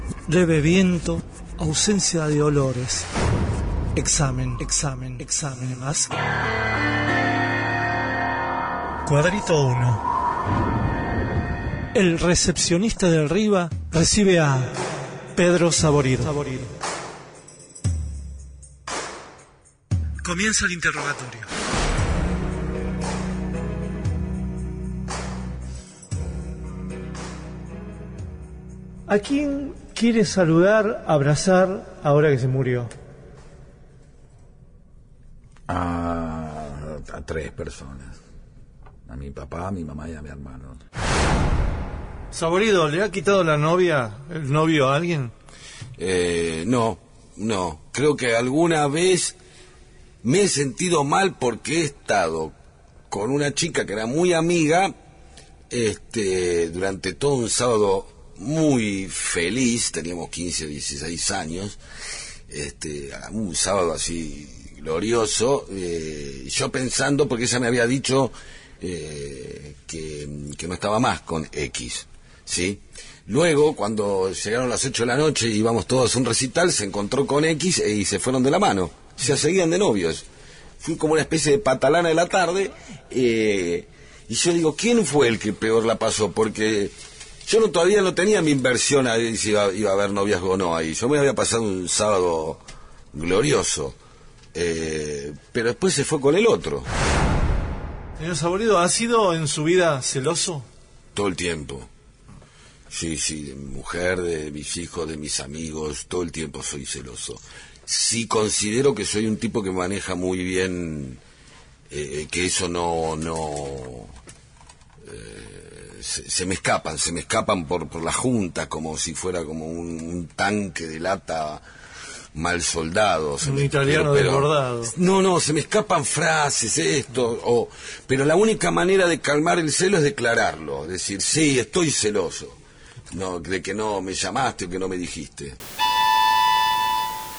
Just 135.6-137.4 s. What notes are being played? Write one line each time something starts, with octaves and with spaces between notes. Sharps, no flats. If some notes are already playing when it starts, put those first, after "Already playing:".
A5 B5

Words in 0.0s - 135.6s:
leve viento, ausencia de olores. Examen, examen, examen más. Cuadrito 1. El recepcionista de arriba recibe a Pedro Saborido. Comienza el interrogatorio. ¿A quién quiere saludar, abrazar ahora que se murió? A, a tres personas. A mi papá, a mi mamá y a mi hermano. Saborido, ¿le ha quitado la novia, el novio a alguien? Eh, no, no. Creo que alguna vez me he sentido mal porque he estado con una chica que era muy amiga este, durante todo un sábado muy feliz, teníamos 15, 16 años, este, un sábado así glorioso, eh, yo pensando, porque ella me había dicho eh, que, que no estaba más con X, ¿sí? Luego, cuando llegaron las 8 de la noche y íbamos todos a un recital, se encontró con X y se fueron de la mano. Se seguían de novios. Fui como una especie de patalana de la tarde. eh, y yo digo, ¿quién fue el que peor la pasó? Porque yo no, todavía no tenía mi inversión a ver si iba, iba a haber noviazgo o no ahí. Yo me había pasado un sábado glorioso. Eh, pero después se fue con el otro. Señor Saborido, ¿ha sido en su vida celoso? Todo el tiempo. Sí, sí, de mi mujer, de mis hijos, de mis amigos, todo el tiempo soy celoso. Sí considero que soy un tipo que maneja muy bien, eh, que eso no, no, eh, se, se me escapan, se me escapan por, por la junta, como si fuera como un, un tanque de lata mal soldado. se Un me- italiano desbordado. No, no, se me escapan frases, esto, o, pero la única manera de calmar el celo es declararlo, decir, sí, estoy celoso, no, de que no me llamaste o que no me dijiste.